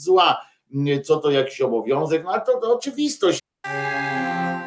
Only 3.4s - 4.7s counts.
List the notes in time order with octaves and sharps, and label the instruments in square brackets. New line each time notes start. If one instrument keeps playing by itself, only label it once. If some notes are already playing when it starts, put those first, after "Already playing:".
[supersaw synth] C#3 G#5 C7 [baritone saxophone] G4
[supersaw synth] F3 C4